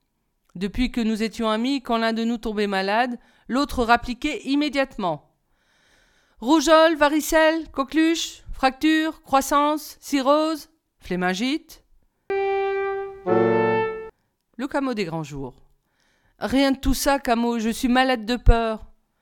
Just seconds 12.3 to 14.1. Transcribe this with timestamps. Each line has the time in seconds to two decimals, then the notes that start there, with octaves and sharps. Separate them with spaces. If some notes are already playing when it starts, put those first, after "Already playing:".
Already playing: G4
13.26 A#2 F#3 A4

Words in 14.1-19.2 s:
Le Camo des grands jours. Rien de tout ça, Camo, je suis malade de peur.